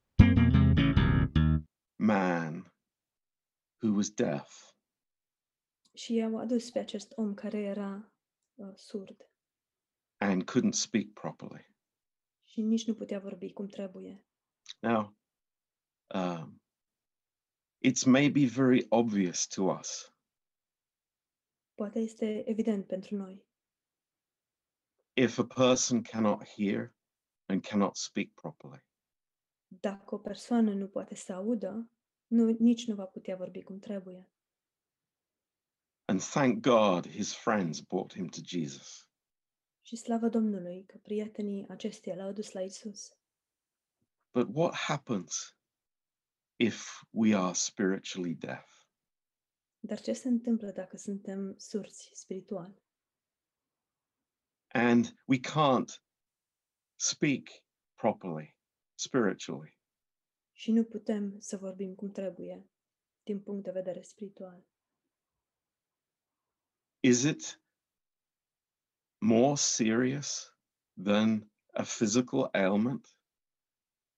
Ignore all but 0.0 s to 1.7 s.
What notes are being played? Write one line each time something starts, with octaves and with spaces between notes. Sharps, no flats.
F#2 A#3 C4
F2 B2 A#3
E2 C3 G#3
A1 C#3 E3 C#4
D#1 C2 F#2
D#2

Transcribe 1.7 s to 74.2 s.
man who was deaf. Și i-au adus pe acest om care era uh, surd and couldn't speak properly. Și nici nu putea vorbi cum trebuie. Now, um, it's maybe very obvious to us Poate este evident pentru noi. if a person cannot hear and cannot speak properly. Dacă o persoană nu poate să audă, nu, nici nu va putea vorbi cum trebuie. And thank God his friends brought him to Jesus. Și slavă Domnului că prietenii l-au adus la Isus. But what happens if we are spiritually deaf? Dar ce se întâmplă dacă suntem surți spiritual and we can't speak properly spiritually? și nu putem să vorbim cum trebuie din punct de vedere spiritual? Is it more serious than a physical ailment?